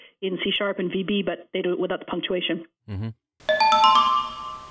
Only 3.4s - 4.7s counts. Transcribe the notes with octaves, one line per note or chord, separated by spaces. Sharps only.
D#5
A5
E6
C6
D6